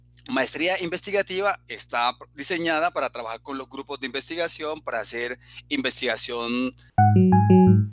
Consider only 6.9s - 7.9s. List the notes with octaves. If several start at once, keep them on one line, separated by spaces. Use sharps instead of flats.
G#2 F#5
F#3
G#2 G#5
F#3
G#2